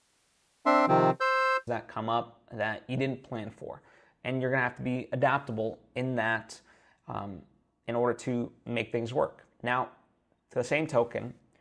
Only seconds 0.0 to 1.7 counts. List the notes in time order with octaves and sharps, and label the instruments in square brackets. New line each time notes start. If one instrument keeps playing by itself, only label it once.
[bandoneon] C4 D4 E5 C6
C3 D#3 F3 C4
C5 E6 G6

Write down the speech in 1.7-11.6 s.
that come up that you didn't plan for. And you're going to have to be adaptable in that um, in order to make things work. Now, to the same token,